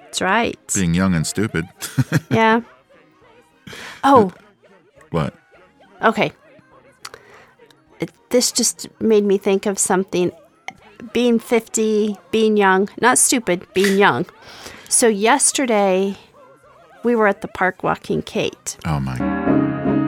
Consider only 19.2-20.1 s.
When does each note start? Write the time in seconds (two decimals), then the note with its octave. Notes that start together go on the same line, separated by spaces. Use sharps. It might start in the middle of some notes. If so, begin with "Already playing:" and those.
Already playing: D#2 D#3 G3 C#4
19.46 F2 C#3 G#3 D#4
19.85 C#3 G#3 D#4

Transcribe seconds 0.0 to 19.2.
That's right. Being young and stupid. yeah. Oh. What? Okay. it- this just made me think of something. Being 50, being young, not stupid, being young. So yesterday, we were at the park walking Kate, Oh my